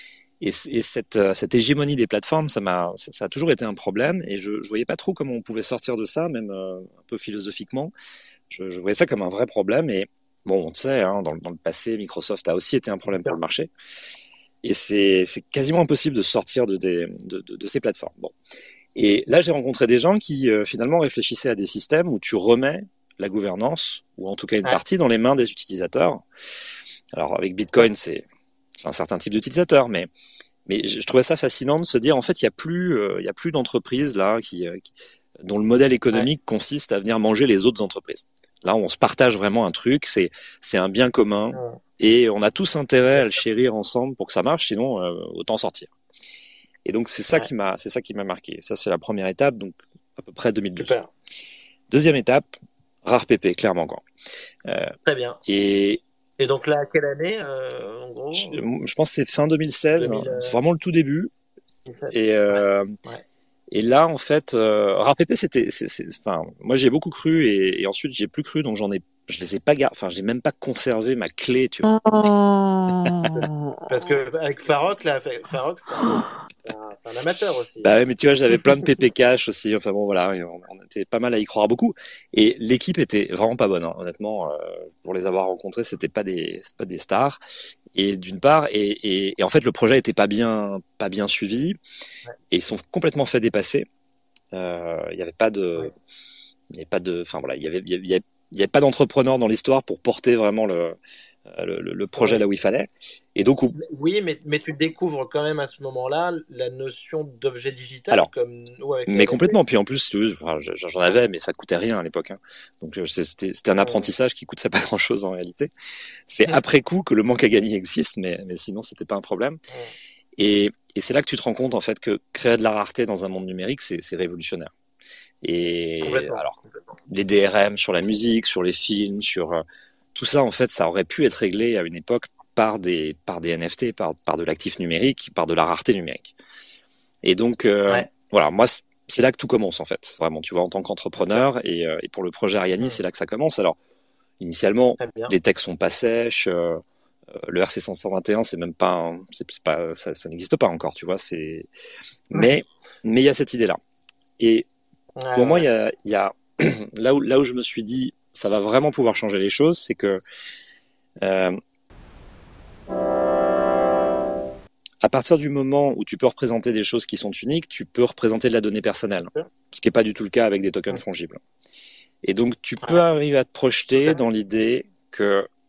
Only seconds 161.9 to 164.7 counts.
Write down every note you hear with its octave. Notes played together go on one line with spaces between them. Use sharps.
A#1 F#3 G3 C4 E4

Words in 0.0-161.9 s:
Et, et cette, euh, cette, hégémonie des plateformes, ça, m'a, ça, a toujours été un problème. Et je ne voyais pas trop comment on pouvait sortir de ça, même euh, un peu philosophiquement. Je, je, voyais ça comme un vrai problème. Et bon, on sait, hein, dans, dans, le passé, Microsoft a aussi été un problème pour le marché. Et c'est, c'est quasiment impossible de sortir de, des, de, de, de, ces plateformes. Bon. Et là, j'ai rencontré des gens qui euh, finalement réfléchissaient à des systèmes où tu remets la gouvernance, ou en tout cas une partie, dans les mains des utilisateurs. Alors avec Bitcoin, c'est c'est un certain type d'utilisateur, mais mais je, trouvais ça fascinant de se dire en fait il y a plus euh, il y a plus d'entreprises là qui, euh, dont le modèle économique consiste à venir manger les autres entreprises. Là, on se partage vraiment un truc, c'est c'est un bien commun et on a tous intérêt à le chérir ensemble pour que ça marche, sinon euh, autant sortir. Et donc c'est ça qui m'a c'est ça qui m'a marqué. Ça c'est la première étape, donc à peu près 2012. Super. Deuxième étape, rare PP, clairement quoi. Euh, Très bien. Et et donc là, quelle année, euh, en gros je, je, pense que c'est fin 2016, hein. c'est vraiment le tout début. 2016. Et, euh, ouais. et là, en fait, euh, RARPP, c'était, enfin, moi j'ai beaucoup cru et, et ensuite j'ai plus cru, donc j'en ai, je les ai pas gardés, enfin, j'ai même pas conservé ma clé, tu vois. Parce que avec Farok, là, Farok, un, un, amateur aussi. Bah ouais, mais tu vois, j'avais plein de PP cash aussi. Enfin bon, voilà, on, on, était pas mal à y croire beaucoup. Et l'équipe était vraiment pas bonne, hein. honnêtement. Euh, pour les avoir rencontrés, c'était pas des, pas des stars. Et d'une part, et, et, et, en fait, le projet était pas bien, pas bien suivi. Ouais. Et ils sont complètement fait dépasser. Euh, il y avait pas de, ouais. il y avait pas de, enfin voilà, il y avait, il y avait, il n'y avait pas d'entrepreneur dans l'histoire pour porter vraiment le, le, le projet là où il fallait. Et donc, oui, mais, mais tu découvres quand même à ce moment-là la notion d'objet digital. Alors, comme mais complètement. Puis en plus, enfin, j'en avais, mais ça coûtait rien à l'époque. Hein. Donc c'était un apprentissage qui coûtait pas grand-chose en réalité. C'est après coup que le manque à gagner existe, mais, mais sinon c'était pas un problème. Et, et c'est là que tu te rends compte en fait que créer de la rareté dans un monde numérique, c'est révolutionnaire. Et alors, les DRM sur la musique, sur les films, sur euh, tout ça, en fait, ça aurait pu être réglé à une époque par des, par des NFT, par, par de l'actif numérique, par de la rareté numérique. Et donc, euh, ouais. voilà, moi, c'est là que tout commence, en fait, vraiment, tu vois, en tant qu'entrepreneur. Et, euh, et, pour le projet Ariani, c'est là que ça commence. Alors, initialement, les textes sont pas sèches. Le RC 521, c'est même pas, c'est pas, ça, ça n'existe pas encore, tu vois. C'est, mais, mais il y a cette idée-là. Et Ouais, pour moi, il y a, y a là où là où je me suis dit ça va vraiment pouvoir changer les choses, c'est que euh,